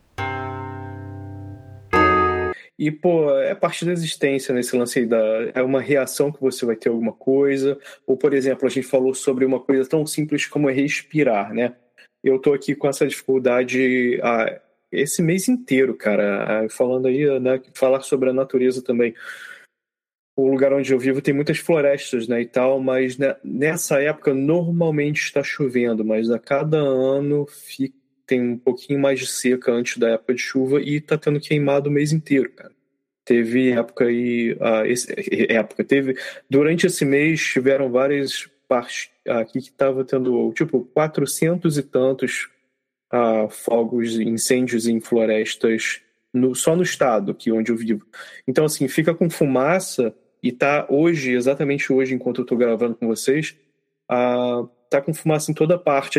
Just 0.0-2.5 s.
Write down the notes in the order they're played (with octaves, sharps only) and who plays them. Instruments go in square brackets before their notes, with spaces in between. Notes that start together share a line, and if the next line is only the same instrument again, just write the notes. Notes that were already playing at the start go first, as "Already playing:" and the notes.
[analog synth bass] G2 [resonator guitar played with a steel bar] C3
[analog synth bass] F2 [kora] F#3 [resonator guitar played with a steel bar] D#4 A4 [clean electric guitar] G#4